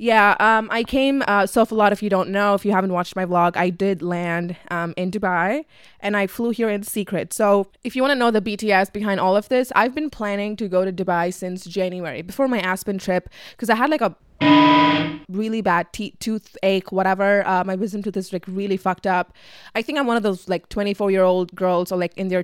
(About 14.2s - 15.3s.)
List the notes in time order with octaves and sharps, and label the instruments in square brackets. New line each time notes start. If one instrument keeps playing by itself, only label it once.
[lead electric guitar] E3 D#4 [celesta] D4 [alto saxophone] D#5 [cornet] B5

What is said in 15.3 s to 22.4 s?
really bad te- toothache, whatever. Uh, my wisdom tooth is like really fucked up. I think I'm one of those like 24 year old girls or like in their